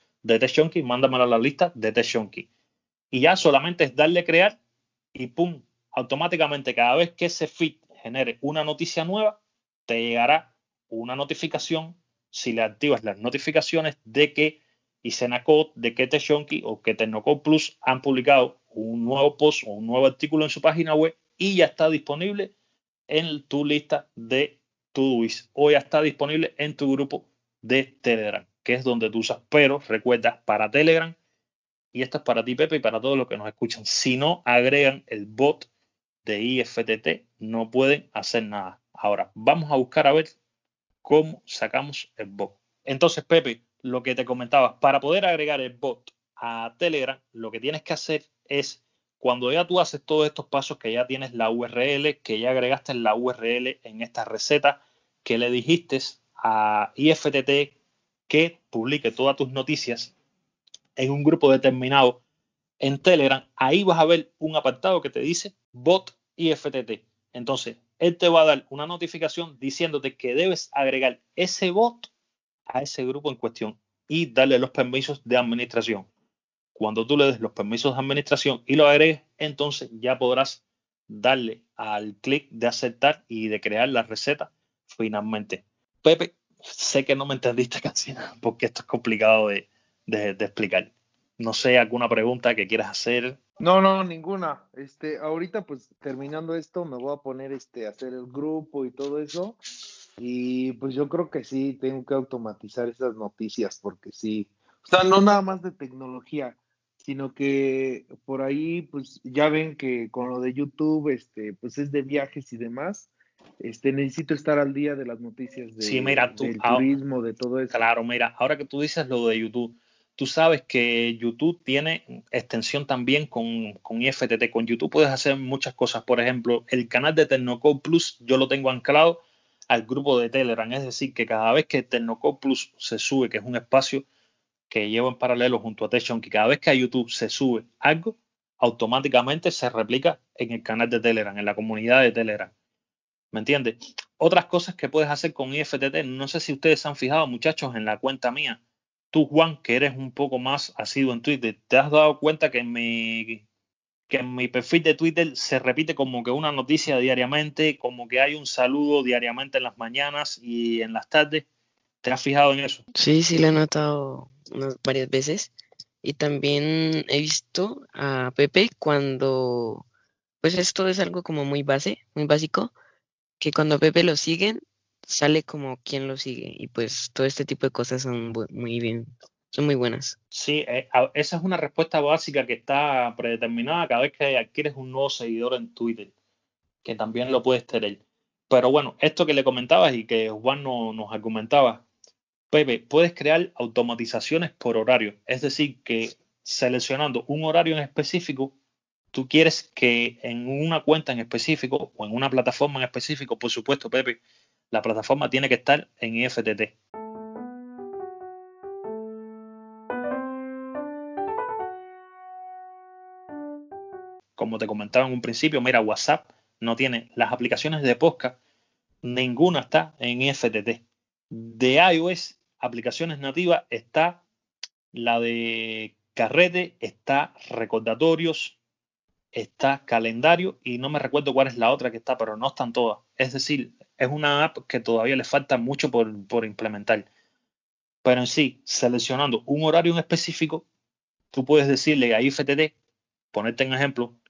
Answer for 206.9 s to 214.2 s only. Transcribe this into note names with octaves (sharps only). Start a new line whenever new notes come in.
A3 A4
A3 A4
B3 B4
G4
G4
F#4
F#4
G4
A3 A4
B3 B4
D5
C4 C5
D4 D5
G4 G5
A4 A5
B4 B5
A4 A5
F#4 F#5
D4 D5
G4 G5
F#4 F#5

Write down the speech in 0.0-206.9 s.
de TechShonky, mándamela a la lista de TechShonky. Y ya solamente es darle crear y pum, automáticamente cada vez que ese feed genere una noticia nueva, te llegará una notificación si le activas las notificaciones de que Isenacode, de que TechShonky o que Tecnocode Plus han publicado un nuevo post o un nuevo artículo en su página web y ya está disponible en tu lista de Todoist o ya está disponible en tu grupo de Telegram, que es donde tú usas. Pero recuerda, para Telegram, y esto es para ti, Pepe, y para todos los que nos escuchan, si no agregan el bot de IFTT, no pueden hacer nada. Ahora, vamos a buscar a ver cómo sacamos el bot. Entonces, Pepe, lo que te comentaba, para poder agregar el bot a Telegram, lo que tienes que hacer es cuando ya tú haces todos estos pasos, que ya tienes la URL, que ya agregaste la URL en esta receta, que le dijiste a IFTT que publique todas tus noticias en un grupo determinado en Telegram, ahí vas a ver un apartado que te dice bot IFTT. Entonces, él te va a dar una notificación diciéndote que debes agregar ese bot a ese grupo en cuestión y darle los permisos de administración. Cuando tú le des los permisos de administración y lo agregues, entonces ya podrás darle al clic de aceptar y de crear la receta finalmente. Pepe, sé que no me entendiste casi nada porque esto es complicado de explicar. No sé, alguna pregunta que quieras hacer. No, no, ninguna. Este, ahorita pues terminando esto me voy a poner este a hacer el grupo y todo eso. Y pues yo creo que sí tengo que automatizar esas noticias porque sí, o sea, no nada más de tecnología, sino que por ahí pues ya ven que con lo de YouTube este pues es de viajes y demás. Este, necesito estar al día de las noticias de, Sí, mira, tú- del turismo, de todo eso. Claro, mira, ahora que tú dices lo de YouTube, tú sabes que YouTube tiene extensión también con, con IFTT. Con YouTube puedes hacer muchas cosas. Por ejemplo, el canal de Tecnocode Plus yo lo tengo anclado al grupo de Telegram. Es decir, que cada vez que Tecnocode Plus se sube, que es un espacio que llevo en paralelo junto a TechShon, que cada vez que a YouTube se sube algo, automáticamente se replica en el canal de Telegram, en la comunidad de Telegram. ¿Me entiendes? Otras cosas que puedes hacer con IFTT, no sé si ustedes se han fijado, muchachos, en la cuenta mía. Tú, Juan, que eres un poco más asiduo en Twitter, ¿te has dado cuenta que en mi, que en mi perfil de Twitter se repite como que una noticia diariamente, como que hay un saludo diariamente en las mañanas y en las tardes? ¿Te has fijado en eso? Sí, sí, lo he notado varias veces. Y también he visto a Pepe cuando, pues esto es algo como muy base, muy básico, que cuando Pepe lo siguen, sale como quien lo sigue. Y pues todo este tipo de cosas son muy bien, son muy buenas. Sí, eh, esa es una respuesta básica que está predeterminada cada vez que adquieres un nuevo seguidor en Twitter, que también lo puedes tener. Pero bueno, esto que le comentabas y que Juan no- nos argumentaba, Pepe, puedes crear automatizaciones por horario. Es decir, que seleccionando un horario en específico, tú quieres que en una cuenta en específico o en una plataforma en específico, por supuesto, Pepe, la plataforma tiene que estar en IFTT.